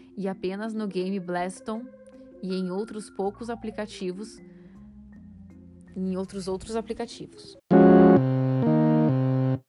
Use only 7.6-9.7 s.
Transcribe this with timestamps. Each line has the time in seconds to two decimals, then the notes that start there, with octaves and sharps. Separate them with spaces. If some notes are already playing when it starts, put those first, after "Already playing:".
7.71 F3 G#3 C#4 F#4
8.16 C3
8.62 D#3 A#3
9.09 C3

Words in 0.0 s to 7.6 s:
e apenas no game Blaston e em outros poucos aplicativos, em outros outros aplicativos.